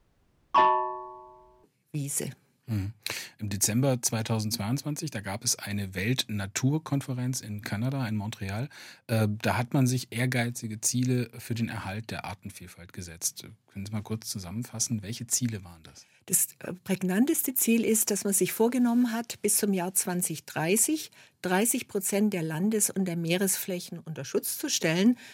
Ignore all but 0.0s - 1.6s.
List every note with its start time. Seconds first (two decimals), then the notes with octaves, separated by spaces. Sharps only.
0.54 F#4 D#5 A5 B5 C#6